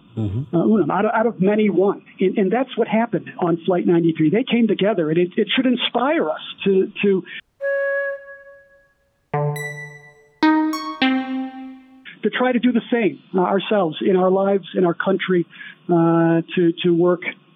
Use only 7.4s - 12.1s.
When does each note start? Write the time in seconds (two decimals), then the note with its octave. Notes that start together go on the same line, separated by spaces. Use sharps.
7.61 C#5
9.34 D3
9.56 B6
10.43 D#4
10.73 C#6
11.02 C4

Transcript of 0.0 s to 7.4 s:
Mm-hmm. Uh, unum, out of, out of many one. And, and, that's what happened on Flight 93. They came together, and it, it should inspire us to, to,